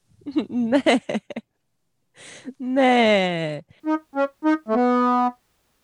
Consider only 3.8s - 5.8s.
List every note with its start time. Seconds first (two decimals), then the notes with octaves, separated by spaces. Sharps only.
3.86 D#4
4.15 C#4
4.45 D#4
4.68 A3
4.74 B3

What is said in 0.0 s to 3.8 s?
Nē. Nē,